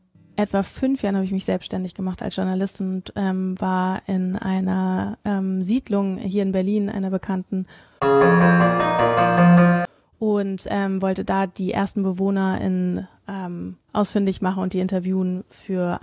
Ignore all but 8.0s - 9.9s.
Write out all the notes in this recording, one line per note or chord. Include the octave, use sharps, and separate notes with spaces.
C#3
F2
F2
A#2
D#4
A#2
F3
F3
F3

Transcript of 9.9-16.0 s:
und ähm, wollte da die ersten Bewohner in, ähm, ausfindig machen und die interviewen für